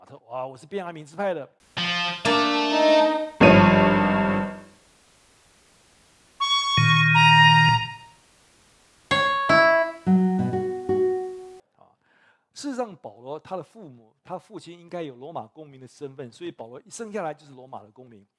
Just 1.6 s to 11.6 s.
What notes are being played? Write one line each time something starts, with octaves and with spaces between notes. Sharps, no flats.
F3
A#3 D4 E5 A5
D#4
G#1 G2 F3 C#5 D#7
C#6
A#2 D#3
A#5
C#5
E4
F#3
B2
F#4
F#4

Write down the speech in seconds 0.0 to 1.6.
他说：“哇，我是便雅悯支派的